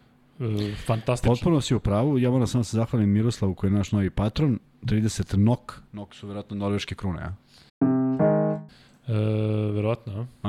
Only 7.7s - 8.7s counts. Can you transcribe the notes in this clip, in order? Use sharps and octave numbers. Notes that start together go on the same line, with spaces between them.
C3
D#3 G#3